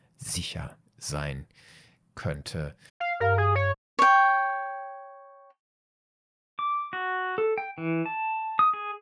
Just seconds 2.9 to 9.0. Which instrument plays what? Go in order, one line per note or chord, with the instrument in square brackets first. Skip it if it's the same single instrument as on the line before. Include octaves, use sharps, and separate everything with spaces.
[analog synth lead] F5
[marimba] G2 F5 [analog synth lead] A#4
[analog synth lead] G#4
C#5
[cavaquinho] C#5 G5
[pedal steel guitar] D6
F#4
A4
G5
E3
A5
D#6
G#4